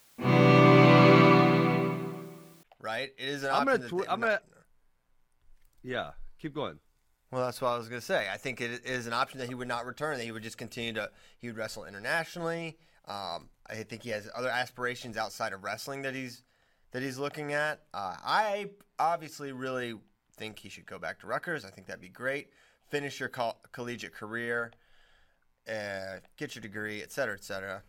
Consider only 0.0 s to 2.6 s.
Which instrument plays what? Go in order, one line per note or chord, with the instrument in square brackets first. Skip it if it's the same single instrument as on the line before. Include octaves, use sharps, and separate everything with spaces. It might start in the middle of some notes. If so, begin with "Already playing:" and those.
[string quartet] C3 E3 F#3 G3 B3 D4